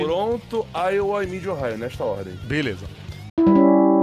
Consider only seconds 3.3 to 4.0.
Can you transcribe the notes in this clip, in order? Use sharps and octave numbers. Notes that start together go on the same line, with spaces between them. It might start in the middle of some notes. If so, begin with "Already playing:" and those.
E4
G3
C#4